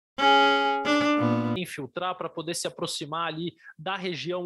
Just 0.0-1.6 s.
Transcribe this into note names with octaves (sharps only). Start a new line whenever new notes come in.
C#4 G#4
D4
A#2 B3